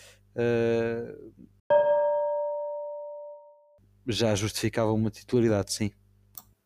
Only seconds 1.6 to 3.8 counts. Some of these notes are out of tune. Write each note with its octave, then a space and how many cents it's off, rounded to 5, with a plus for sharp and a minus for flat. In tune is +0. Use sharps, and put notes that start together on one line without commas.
D5 +0 A#5 +0